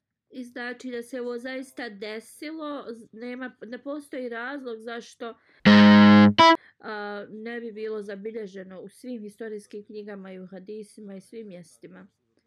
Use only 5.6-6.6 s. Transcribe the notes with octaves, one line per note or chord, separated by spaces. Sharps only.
G#2 G#3
E4